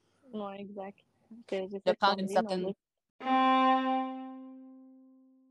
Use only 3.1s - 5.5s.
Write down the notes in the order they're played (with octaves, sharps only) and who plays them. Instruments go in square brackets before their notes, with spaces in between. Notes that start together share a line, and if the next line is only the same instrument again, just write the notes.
[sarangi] C4